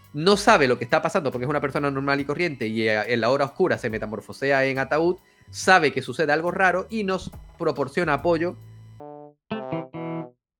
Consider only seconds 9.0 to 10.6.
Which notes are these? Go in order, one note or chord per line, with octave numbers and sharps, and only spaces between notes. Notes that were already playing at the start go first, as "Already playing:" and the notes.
Already playing: D3
C3 A3
E3
B2 E3